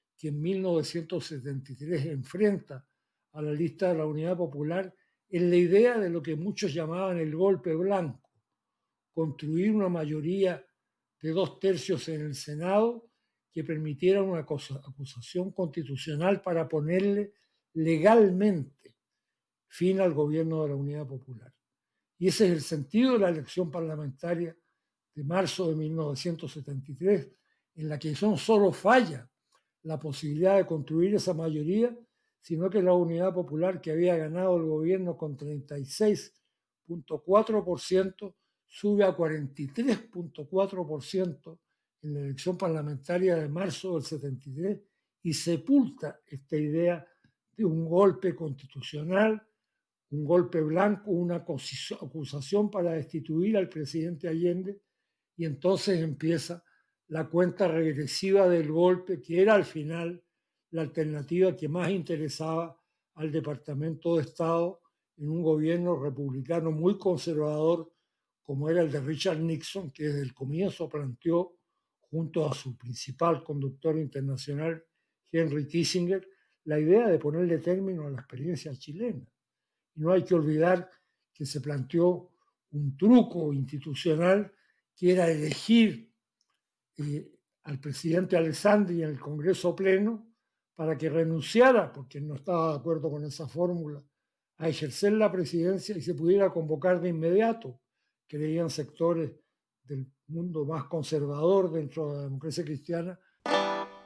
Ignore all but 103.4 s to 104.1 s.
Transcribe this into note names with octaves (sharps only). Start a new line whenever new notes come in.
E3 G3 B3 D4